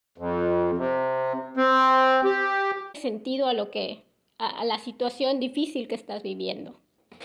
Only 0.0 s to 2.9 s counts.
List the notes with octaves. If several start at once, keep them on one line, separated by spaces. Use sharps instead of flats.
F2
C3
C4
G4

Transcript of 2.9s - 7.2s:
sentido a lo que a, la situación difícil que estás viviendo.